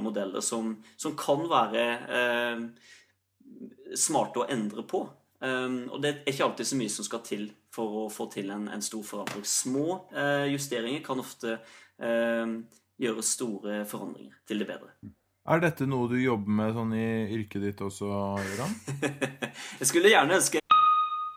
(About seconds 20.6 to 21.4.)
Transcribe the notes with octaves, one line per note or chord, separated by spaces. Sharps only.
D#6